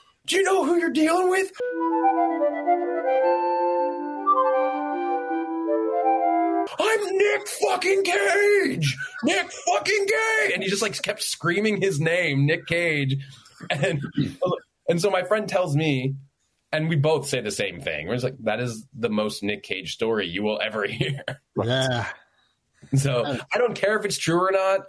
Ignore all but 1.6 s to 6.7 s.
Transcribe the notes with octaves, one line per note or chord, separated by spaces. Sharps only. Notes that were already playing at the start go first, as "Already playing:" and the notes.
Already playing: B4
E4
B5
B4 A5
G5
E4
F5
D4 E5
D5
D4
E5
F4 F5
F5
B4
E5
C5 G5
F4 A5
C5
F4
D4
D4
G4 G5
D6
C5 C6
A5
D4 G5
D4
F4 G5
B4
E4 G5
E4
A4 D5
C5
F5
E4 G5
E4 F5
G4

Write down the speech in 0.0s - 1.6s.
"Do you know who you're dealing with?